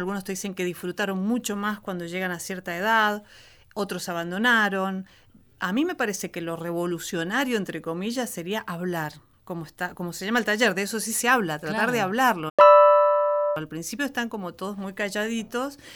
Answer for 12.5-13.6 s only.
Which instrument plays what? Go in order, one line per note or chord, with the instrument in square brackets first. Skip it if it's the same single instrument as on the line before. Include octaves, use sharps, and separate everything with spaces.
[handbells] D5 B5 E6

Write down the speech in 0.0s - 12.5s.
Algunos te dicen que disfrutaron mucho más cuando llegan a cierta edad, otros abandonaron. A mí me parece que lo revolucionario, entre comillas, sería hablar, como, está, como se llama el taller, de eso sí se habla, tratar Claro. de hablarlo.